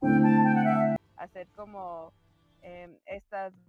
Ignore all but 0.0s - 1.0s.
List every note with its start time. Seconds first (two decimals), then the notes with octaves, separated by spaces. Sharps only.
0.02 D3 A3 C4 E4 G5
0.23 A5
0.44 G5
0.55 F#5
0.65 E5